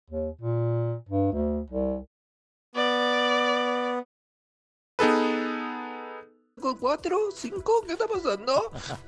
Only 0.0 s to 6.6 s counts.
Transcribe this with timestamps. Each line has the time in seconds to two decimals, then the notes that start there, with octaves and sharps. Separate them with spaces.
0.10 D#2
0.41 A#2
1.09 G2
1.33 D2
1.70 C2
2.75 B3 D5
4.99 B3 D#4 G#4 A4 B4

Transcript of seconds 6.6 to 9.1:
4, 5, ¿qué está pasando?